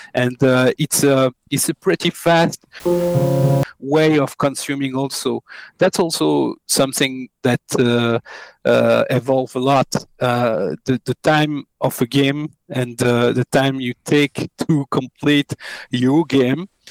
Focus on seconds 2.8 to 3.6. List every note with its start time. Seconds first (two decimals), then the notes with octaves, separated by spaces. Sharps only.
2.85 F3
3.15 C#3
3.43 C#3